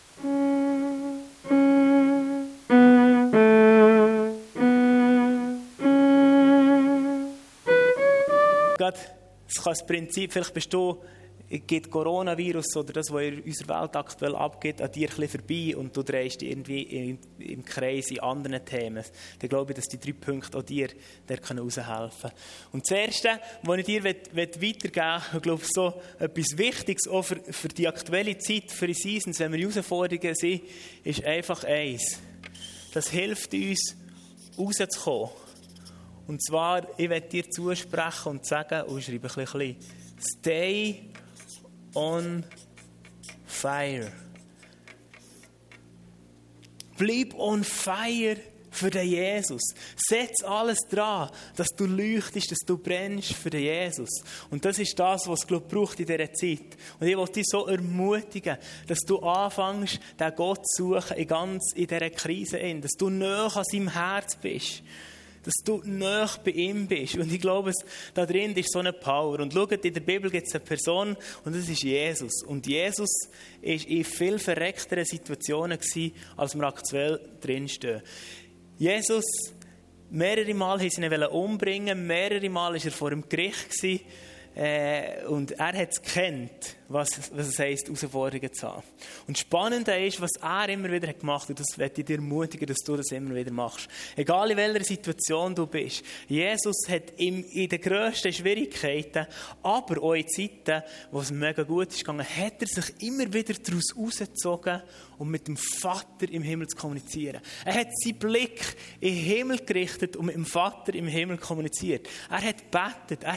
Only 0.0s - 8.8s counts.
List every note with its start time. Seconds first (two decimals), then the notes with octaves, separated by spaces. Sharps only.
0.21 C#4
1.46 C#4
2.70 B3
3.33 A3
4.57 B3
5.81 C#4
7.67 B4
7.99 C#5
8.30 D5